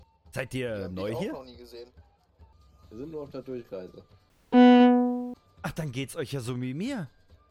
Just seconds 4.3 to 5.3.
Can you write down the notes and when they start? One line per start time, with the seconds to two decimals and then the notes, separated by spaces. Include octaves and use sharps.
4.54 B3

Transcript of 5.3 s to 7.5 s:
Ach, dann geht's euch ja so wie mir.